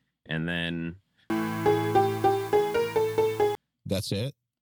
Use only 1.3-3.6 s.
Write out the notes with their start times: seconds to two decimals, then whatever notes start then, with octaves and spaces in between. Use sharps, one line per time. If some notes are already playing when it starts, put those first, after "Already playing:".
Already playing: A2 E3
1.66 G#4
1.95 G4
2.24 G4
2.53 G#4
2.74 A#4
2.96 A4
3.18 A4
3.40 G#4